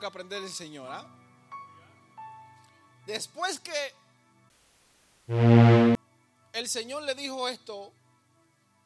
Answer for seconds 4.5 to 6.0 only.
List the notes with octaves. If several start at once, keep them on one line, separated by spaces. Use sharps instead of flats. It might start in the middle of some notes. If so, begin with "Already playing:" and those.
A#2